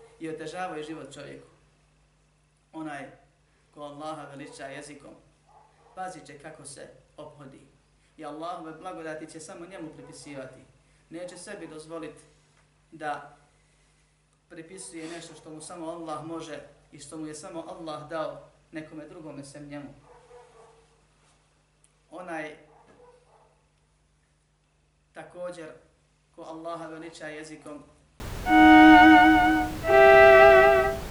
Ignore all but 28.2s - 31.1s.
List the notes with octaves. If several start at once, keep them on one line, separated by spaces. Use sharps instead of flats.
D#4 F#5
G4 E5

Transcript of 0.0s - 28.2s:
i otežavaju život čovjeku. Onaj ko Allaha veliča jezikom, pazit će kako se obhodi. I Allahove blagodati će samo njemu pripisivati. Neće sebi dozvoliti da pripisuje nešto što mu samo Allah može i što mu je samo Allah dao nekome drugome sem njemu. Onaj također ko Allaha veliča jezikom